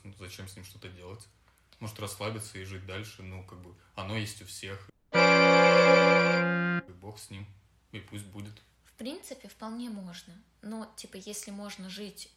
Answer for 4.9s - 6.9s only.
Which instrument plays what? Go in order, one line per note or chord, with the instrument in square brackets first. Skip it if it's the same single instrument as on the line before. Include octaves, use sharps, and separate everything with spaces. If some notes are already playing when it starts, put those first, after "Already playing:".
[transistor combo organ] F3 [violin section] C#4 C5 D7 [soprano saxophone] B4 [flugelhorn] D5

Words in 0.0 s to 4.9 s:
ну, зачем с ним что-то делать? Может, расслабиться и жить дальше, ну, как бы, оно есть у всех,